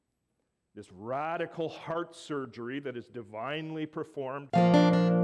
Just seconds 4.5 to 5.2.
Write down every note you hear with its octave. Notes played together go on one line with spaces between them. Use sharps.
A#2 F3 A#3 F5
D4
D4